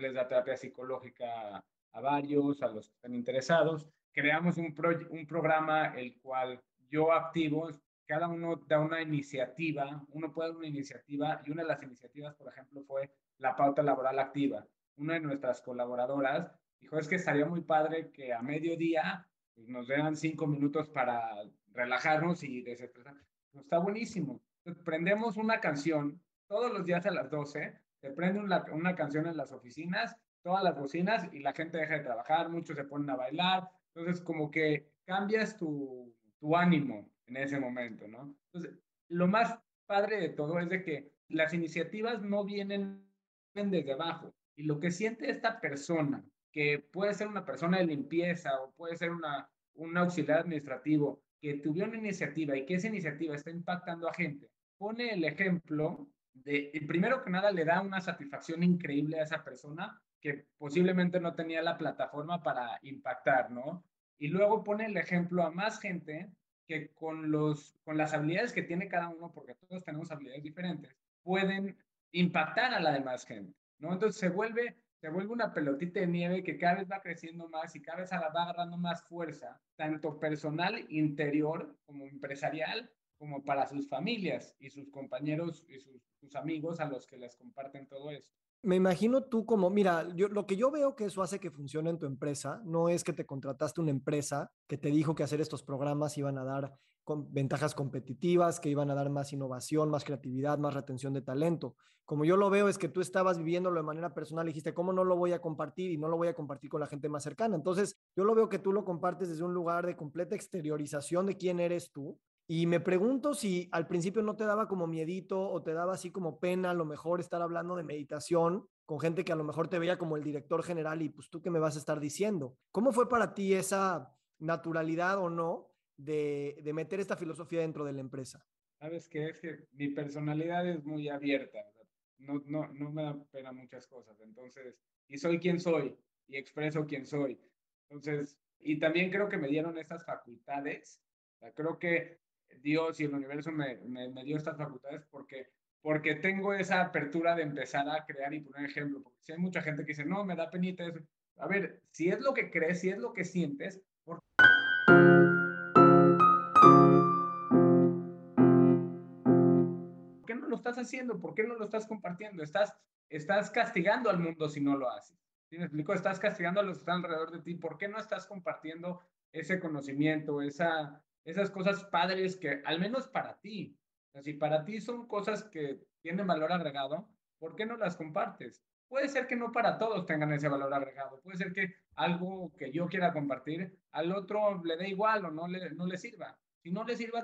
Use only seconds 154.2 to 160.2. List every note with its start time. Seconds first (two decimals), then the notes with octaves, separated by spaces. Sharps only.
154.39 F#6
154.44 G6
154.88 C#3 F3 F6
155.75 C#3 F3 E6
156.20 D#6
156.56 D#6
156.62 C#3 F3 D6
157.51 C3 F3
158.38 C3 F3
159.26 C3 F3